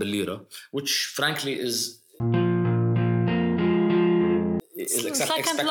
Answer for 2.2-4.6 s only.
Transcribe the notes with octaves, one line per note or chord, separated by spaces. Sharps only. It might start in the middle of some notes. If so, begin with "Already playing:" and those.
Already playing: A#2
F3
A#2
F3
F2 A#3
F3 G#3
F3
F2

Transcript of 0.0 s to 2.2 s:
بالليره which frankly is